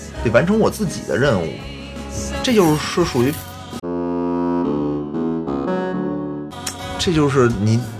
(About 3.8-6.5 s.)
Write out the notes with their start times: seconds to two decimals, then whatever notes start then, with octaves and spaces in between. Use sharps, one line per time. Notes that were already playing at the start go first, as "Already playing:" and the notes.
3.83 F2
4.64 D2
5.13 E2
5.46 C#2
5.67 F#3
5.94 D2